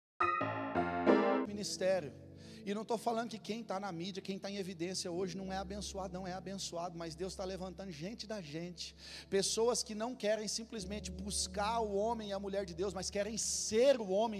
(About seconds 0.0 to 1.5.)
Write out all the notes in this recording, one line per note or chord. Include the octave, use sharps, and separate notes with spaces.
D#6 E6 A#6 B6 D#7
A1
F2 F5
G#3 A3 C4 E4 A#4 D5